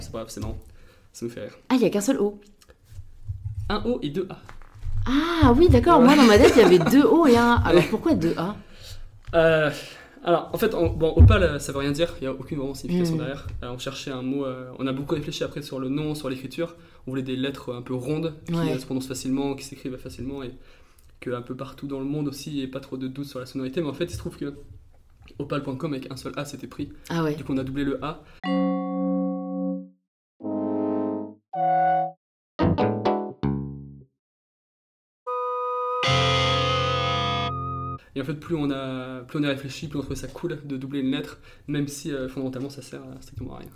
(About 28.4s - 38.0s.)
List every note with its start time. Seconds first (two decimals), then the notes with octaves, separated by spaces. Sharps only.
28.44 F#3 C#4 C5
30.42 G#2 G#3 A3 C4 D#4
31.55 E3 C#5 F5 F#5
32.59 G1 F2 E3 D#4 D#5
32.78 A2 G#3 B3 D4
33.05 G#3 D4 E4 F#4 B4
33.43 C#2
35.27 B4 D#6
36.04 F2 C3 C4 B4 F5 E6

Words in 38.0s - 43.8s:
Et en fait, plus on a, plus on a réfléchi, plus on trouvait ça cool de doubler une lettre, même si euh, fondamentalement ça sert à strictement à rien.